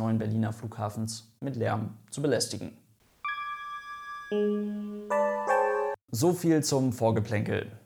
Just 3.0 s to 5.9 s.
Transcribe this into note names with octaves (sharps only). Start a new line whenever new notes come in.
D6 G#6
G#3
B4 D5 A5 B5
G#4 C5 C#5 G5 A5